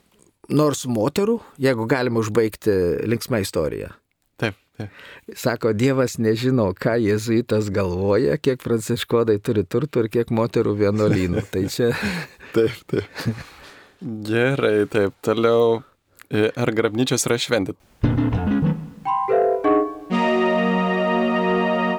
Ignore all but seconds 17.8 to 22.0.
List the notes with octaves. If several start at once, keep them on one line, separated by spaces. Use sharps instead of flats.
F1 A#2 D3 D4
D2 A#2 C4 D4
D1 F2
G#3 C#4
D#3 F#3 A3
G5 B5 C6
G4 A4 B4 C5 E5 F5
D4 D#4 G#4 D#5 F#5 C#6
F#3 A#3 D#5 A#5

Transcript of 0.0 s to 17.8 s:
nors moterų, jeigu galima užbaigti linksmą istoriją. Taip, taip. Sako, Dievas nežino, ką jėzuitas galvoja, kiek pranciškodai turi turtų ir kiek moterų vienuolynų. Tai čia. Taip, taip. Gerai, taip. Toliau. E, ar grabnyčios yra šventė?